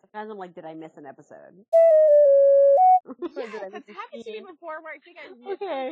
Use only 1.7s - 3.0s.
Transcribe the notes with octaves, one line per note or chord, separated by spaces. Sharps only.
E5
D#5
D5
C#5
F#5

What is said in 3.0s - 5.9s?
Or did I Yeah, that's happened to me before where I think I missed Okay.